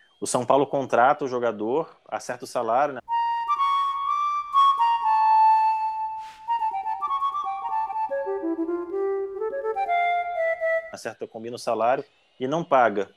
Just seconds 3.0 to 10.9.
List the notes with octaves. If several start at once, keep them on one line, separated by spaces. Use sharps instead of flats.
A#5
D6
C#6
D6
C#6
A#5
A5
A#5
A5
G5
A5
D6
C#6
C#6
D6
G5
A#5
A5
G5
A5
C#5
G4
E4
E4
F4
G4
G4
A4
C#5
A4
G5
F5
E5
E5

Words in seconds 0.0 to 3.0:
o São Paulo contrata o jogador, acerta o salário, né?